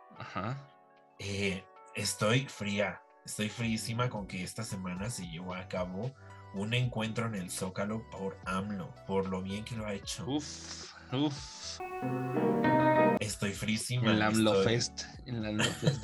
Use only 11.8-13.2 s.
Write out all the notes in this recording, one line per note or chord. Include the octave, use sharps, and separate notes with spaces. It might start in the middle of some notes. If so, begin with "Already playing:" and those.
Already playing: F#4
C3
D#3 G3 A#3
C3 D#4
D#4
D#3 G3 A#3 D#4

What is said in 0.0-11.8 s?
ajá. eh, estoy fría, estoy fríísima con que esta semana se llevó a cabo un encuentro en el Zócalo por AMLO, por lo bien que lo ha hecho. Uf, uf.